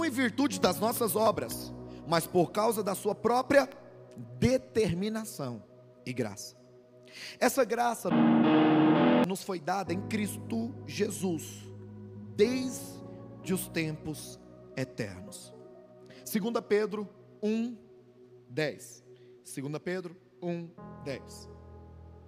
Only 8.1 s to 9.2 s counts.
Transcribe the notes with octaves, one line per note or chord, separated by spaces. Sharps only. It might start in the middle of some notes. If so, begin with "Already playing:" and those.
Already playing: D3 F3 A#3 D#4
D3 F3 A#3 D#4
E3 G#3 B3 D4